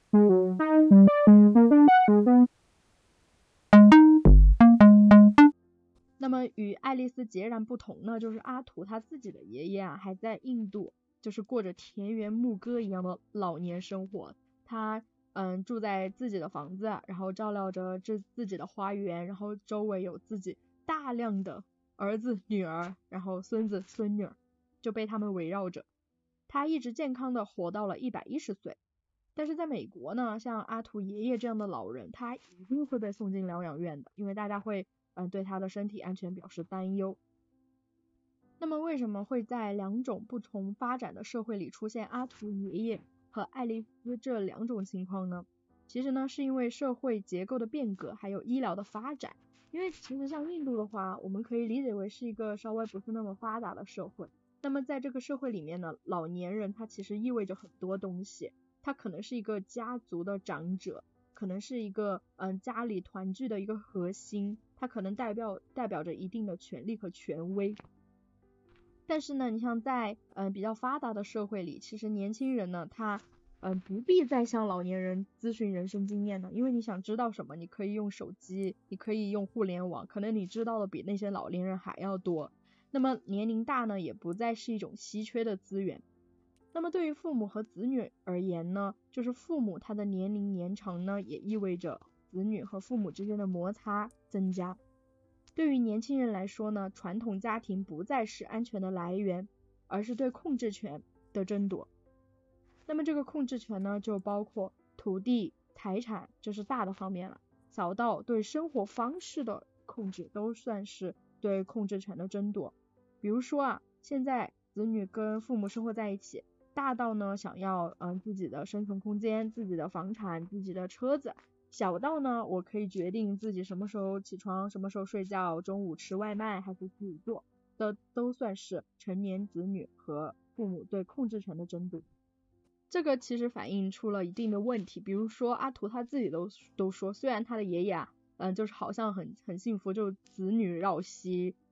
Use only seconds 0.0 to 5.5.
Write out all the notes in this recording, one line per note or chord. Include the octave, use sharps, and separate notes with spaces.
G#3
F#3
D#4
G3
D5
G#3
A#3
D4
F#5
G#3
B3
G#3
D#4
G1
A#3
G#3
G#3
D4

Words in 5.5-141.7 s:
那么与爱丽丝截然不同呢，就是阿图他自己的爷爷啊，还在印度，就是过着田园牧歌一样的老年生活。他嗯住在自己的房子，然后照料着这自己的花园，然后周围有自己。大量的儿子、女儿，然后孙子、孙女就被他们围绕着。他一直健康的活到了一百一十岁。但是在美国呢，像阿图爷爷这样的老人，他一定会被送进疗养院的，因为大家会嗯对他的身体安全表示担忧。那么为什么会在两种不同发展的社会里出现阿图爷爷和爱丽丝这两种情况呢？其实呢，是因为社会结构的变革，还有医疗的发展。因为其实像印度的话，我们可以理解为是一个稍微不是那么发达的社会。那么在这个社会里面呢，老年人他其实意味着很多东西。他可能是一个家族的长者，可能是一个嗯家里团聚的一个核心，他可能代表代表着一定的权利和权威。但是呢，你像在嗯比较发达的社会里，其实年轻人呢，他嗯不必再向老年人咨询人生经验了，因为你想知道什么，你可以用手机，你可以用互联网，可能你知道的比那些老年人还要多。那么年龄大呢，也不再是一种稀缺的资源。那么对于父母和子女而言呢，就是父母他的年龄年长呢，也意味着子女和父母之间的摩擦增加。对于年轻人来说呢，传统家庭不再是安全的来源，而是对控制权的争夺。那么这个控制权呢，就包括土地、财产，这是大的方面了；小到对生活方式的控制，都算是对控制权的争夺。比如说啊，现在子女跟父母生活在一起。大到呢，想要嗯自己的生存空间、自己的房产、自己的车子；小到呢，我可以决定自己什么时候起床、什么时候睡觉、中午吃外卖还是自己做的，都算是成年子女和父母对控制权的争夺。这个其实反映出了一定的问题，比如说阿图他自己都都说，虽然他的爷爷啊，嗯，就是好像很很幸福，就子女绕膝。